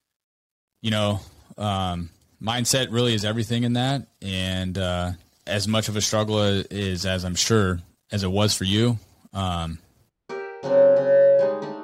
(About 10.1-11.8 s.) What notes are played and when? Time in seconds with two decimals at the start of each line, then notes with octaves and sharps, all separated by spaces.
10.29 G4 A#4 E5
10.63 C#3 F#3 C4 D4
10.96 C#3
11.39 G3 G#3 D#4
11.62 A3 D4 D#4